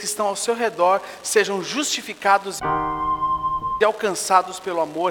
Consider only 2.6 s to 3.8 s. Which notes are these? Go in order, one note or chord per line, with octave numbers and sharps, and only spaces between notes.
D#3 G4 F#5 C6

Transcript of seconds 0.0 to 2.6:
estão ao seu redor sejam justificados